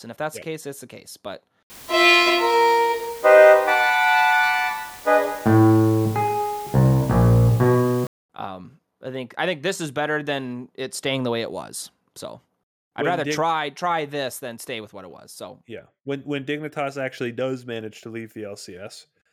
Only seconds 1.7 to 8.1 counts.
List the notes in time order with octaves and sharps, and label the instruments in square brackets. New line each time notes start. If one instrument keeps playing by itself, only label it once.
[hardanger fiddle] F4 E5
A#4
[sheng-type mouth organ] D#4 G4 B4 C5 D#5
F#5 A5 B5 D6
D4 G#4 B4 D#5
[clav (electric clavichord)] A2
G#4
C2
A#1
B2